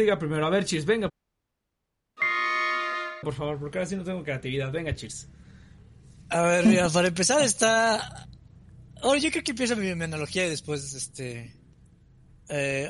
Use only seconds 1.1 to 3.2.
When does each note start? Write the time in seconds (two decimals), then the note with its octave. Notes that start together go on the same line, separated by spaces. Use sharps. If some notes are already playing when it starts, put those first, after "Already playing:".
2.22 F4 D#5 C#6 C7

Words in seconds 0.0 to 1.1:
diga primero. A ver, cheers, venga,